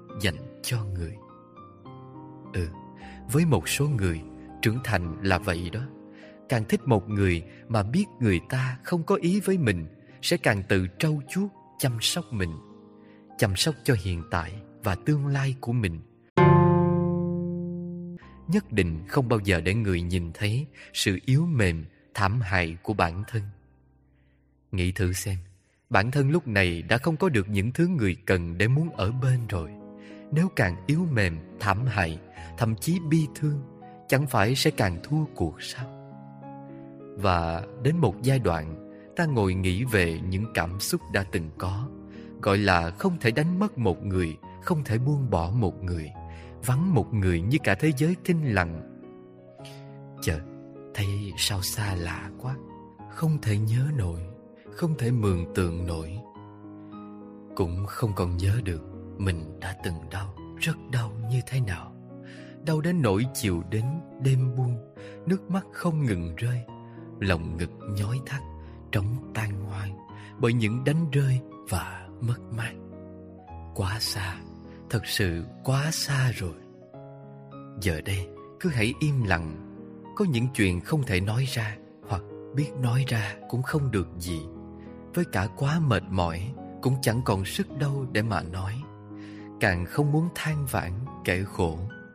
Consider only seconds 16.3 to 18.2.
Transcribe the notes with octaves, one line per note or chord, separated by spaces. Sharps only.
G2 D3 F3 F#4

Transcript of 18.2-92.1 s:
Nhất định không bao giờ để người nhìn thấy sự yếu mềm thảm hại của bản thân. Nghĩ thử xem bản thân lúc này đã không có được những thứ người cần để muốn ở bên rồi. Nếu càng yếu mềm, thảm hại, thậm chí bi thương, chẳng phải sẽ càng thua cuộc sao? Và đến một giai đoạn, ta ngồi nghĩ về những cảm xúc đã từng có, gọi là không thể đánh mất một người, không thể buông bỏ một người, vắng một người như cả thế giới thinh lặng. Chờ, thấy sao xa lạ quá, không thể nhớ nổi, không thể mường tượng nổi. Cũng không còn nhớ được mình đã từng đau, rất đau như thế nào Đau đến nỗi chiều đến đêm buông Nước mắt không ngừng rơi Lòng ngực nhói thắt Trống tan hoang Bởi những đánh rơi và mất mát Quá xa Thật sự quá xa rồi. Giờ đây, cứ hãy im lặng. Có những chuyện không thể nói ra Hoặc biết nói ra cũng không được gì. Với cả quá mệt mỏi, Cũng chẳng còn sức đâu để mà nói. Càng không muốn than vãn kể khổ,